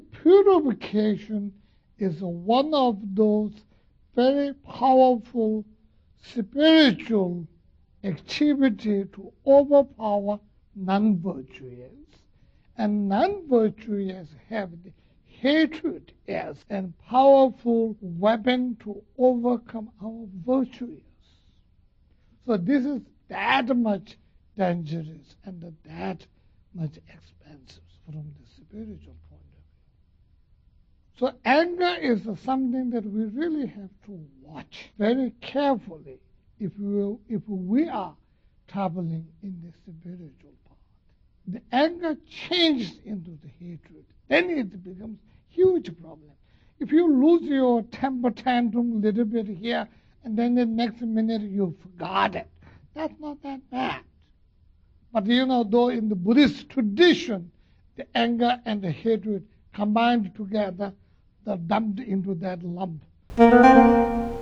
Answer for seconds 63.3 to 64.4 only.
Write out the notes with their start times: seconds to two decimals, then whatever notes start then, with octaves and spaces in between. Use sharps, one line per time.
63.39 A#3
63.51 B3
63.63 C4
63.75 A#3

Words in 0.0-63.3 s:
purification is one of those very powerful spiritual activity to overpower non-virtuous. And non-virtuous have the hatred as a powerful weapon to overcome our virtues. So this is that much dangerous and that much expensive from the spiritual point. So anger is something that we really have to watch very carefully if we, if we are traveling in the spiritual path. The anger changes into the hatred then it becomes huge problem. If you lose your temper tantrum little bit here, and then the next minute you forgot it, that's not that bad. But you know, though in the Buddhist tradition, the anger and the hatred combined together, they're dumped into that lump